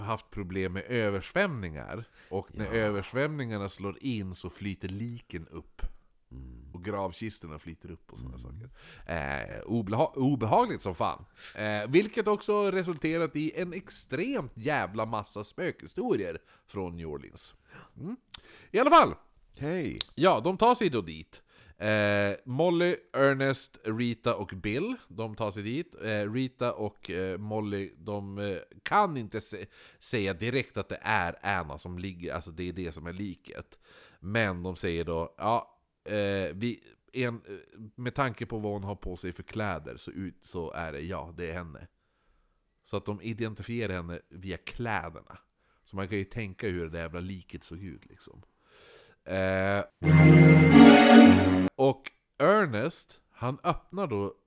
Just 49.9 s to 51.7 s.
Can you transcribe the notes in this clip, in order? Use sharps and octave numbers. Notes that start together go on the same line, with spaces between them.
F2 D#3 C7
A#3 C#4 D4 G#4 F#5
F#2